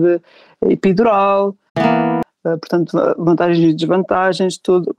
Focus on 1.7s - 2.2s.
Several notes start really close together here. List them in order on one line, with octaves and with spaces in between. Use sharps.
E3 B3 A#3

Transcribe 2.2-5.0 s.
uh, portanto, vantagens e desvantagens, tudo.